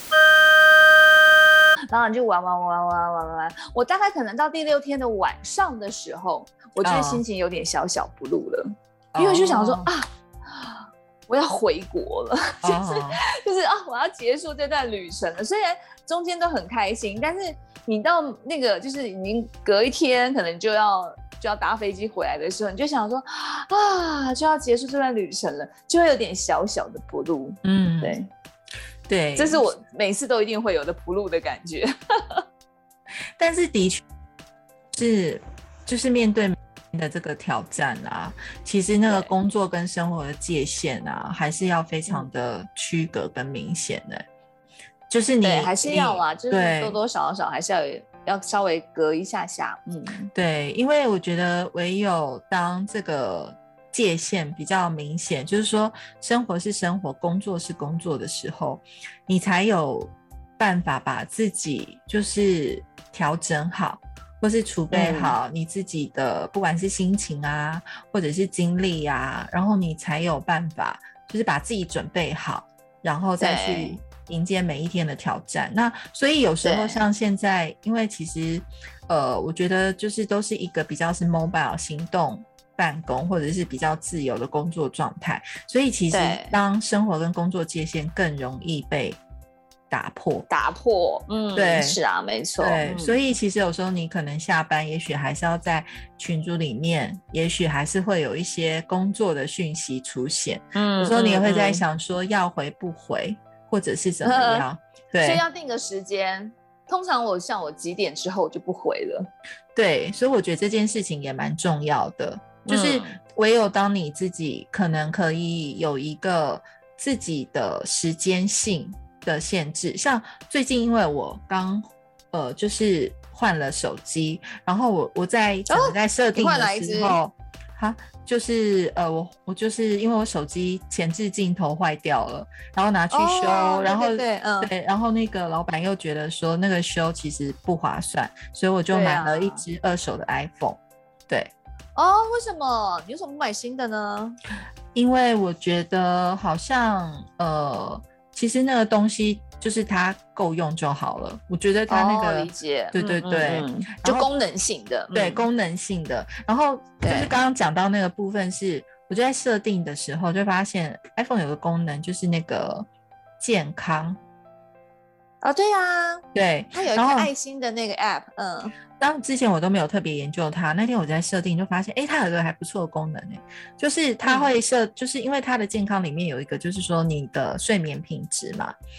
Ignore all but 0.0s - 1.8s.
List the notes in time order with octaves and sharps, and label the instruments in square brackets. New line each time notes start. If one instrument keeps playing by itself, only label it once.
[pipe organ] D#5 G6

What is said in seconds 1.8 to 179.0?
然后你就玩玩玩玩玩玩。我大概可能到第六天的晚上的时候，我就心情有点小小不露了，因为就想说啊，我要回国了， 就是就是啊，我要结束这段旅程了。虽然中间都很开心，但是你到那个就是已经隔一天可能就要。就要搭飞机回来的时候，你就想说啊，就要结束这段旅程了，就会有点小小的不露。嗯，对，对，这是我每次都一定会有的不露的感觉。但是的确是，就是面对的这个挑战啊，其实那个工作跟生活的界限啊，还是要非常的区隔跟明显的。就是你还是要啊，就是多多少少还是要有。要稍微隔一下下，嗯，对，因为我觉得唯有当这个界限比较明显，就是说生活是生活，工作是工作的时候，你才有办法把自己就是调整好，或是储备好你自己的，不管是心情啊，或者是精力啊，然后你才有办法，就是把自己准备好，然后再去。迎接每一天的挑战，那所以有时候像现在，因为其实，呃，我觉得就是都是一个比较是 mobile 行动 办公，或者是比较自由的工作状态，所以其实当生活跟工作界限更容易被打破，打破，嗯，对，是啊，没错，对，所以其实有时候你可能下班，也许还是要在群组里面，也许还是会有一些工作的讯息出现，嗯，有时候你也会在想说要回不回。或者是怎么样？对，所以要定个时间。通常我像我几点之后就不回了。对，所以我觉得这件事情也蛮重要的。就是唯有当你自己可能可以有一个自己的时间性的限制，像最近因为我刚呃就是换了手机，然后我我在在设定的时候。哈，就是呃，我我就是因为我手机前置镜头坏掉了，然后拿去修，然后对，嗯，对，然后那个老板又觉得说那个修其实不划算，所以我就买了一只二手的 iPhone。对，哦，为什么？你为什么不买新的呢？因为我觉得好像呃，其实那个东西。就是它够用就好了，我觉得它那个理解，对对对，就功能性的，对功能性的。然后就是刚刚讲到那个部分是，我就在设定的时候就发现 iPhone 有个功能就是那个 健康。哦，对啊，对，它有一个爱心的那个 app，嗯，当之前我都没有特别研究它，那天我在设定就发现，哎，它有个还不错的功能，哎，就是它会设，就是因为它的健康里面有一个，就是说你的睡眠品质嘛，